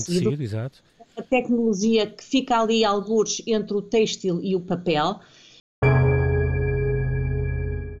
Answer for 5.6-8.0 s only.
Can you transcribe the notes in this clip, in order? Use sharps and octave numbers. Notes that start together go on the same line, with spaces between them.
G1 E2 C3 G#4 G#6 D7